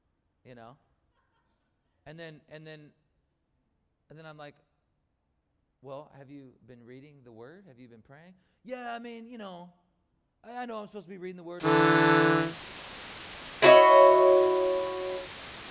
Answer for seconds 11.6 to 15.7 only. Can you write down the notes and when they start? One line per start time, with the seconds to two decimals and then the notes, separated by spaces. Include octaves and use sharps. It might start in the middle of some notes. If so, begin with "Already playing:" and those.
11.64 D3 E3 A4
13.62 E4 F#4 C#5 D#5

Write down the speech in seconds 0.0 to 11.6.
You know, and then and then, and then I'm like, well, have you been reading the Word? Have you been praying? Yeah, I mean, you know, I, I know I'm supposed to be reading the Word